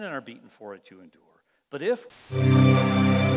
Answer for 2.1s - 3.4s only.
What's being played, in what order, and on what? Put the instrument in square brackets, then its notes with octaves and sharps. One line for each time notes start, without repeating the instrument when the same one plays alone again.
[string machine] G2 C3 D6